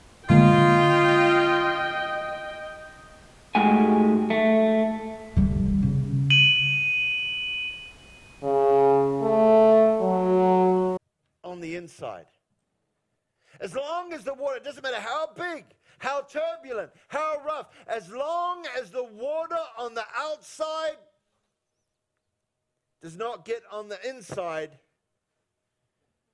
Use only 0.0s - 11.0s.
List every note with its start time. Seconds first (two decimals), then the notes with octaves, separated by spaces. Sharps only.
0.30 D3 G#3 A#3 F4 D#5 G5
3.55 G#2 G#3 A3 F#4 G4 G#5
4.30 A3
5.37 D3 G3
5.66 D#3
5.83 C#3
6.30 D#7 F#7
8.43 C#3
9.22 A3
10.01 F#3